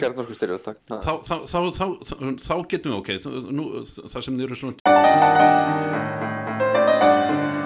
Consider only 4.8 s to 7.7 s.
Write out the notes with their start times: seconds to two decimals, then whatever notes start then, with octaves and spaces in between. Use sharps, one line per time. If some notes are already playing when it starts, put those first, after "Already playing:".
4.85 G2 D5 F#5
4.96 A5
5.04 D#5 G5
5.13 D#3
5.22 F#5 A5
5.35 F#5
5.39 G2 D#5 G5
5.67 D#3
5.93 A2
6.21 A2
6.47 A2
6.60 C5
6.75 A2 D5
6.87 D#5
7.01 G2 D5 F#5
7.29 D3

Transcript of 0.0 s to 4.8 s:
Kjarnorku styrjöld takk. Þá, þá, þá, þá, þá, þá getum við ok nú, það sem þið eru svona